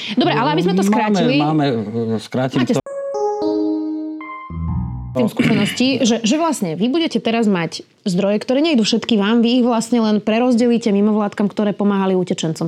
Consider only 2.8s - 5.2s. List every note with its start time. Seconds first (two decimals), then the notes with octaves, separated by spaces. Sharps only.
2.86 C#5
3.14 G#4
3.42 D#4
4.21 C6
4.50 E2
4.68 B1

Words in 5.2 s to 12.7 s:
s tým skúsenosti, že, že vlastne vy budete teraz mať zdroje, ktoré nejdú všetky vám, vy ich vlastne len prerozdelíte mimovládkam, ktoré pomáhali utečencom.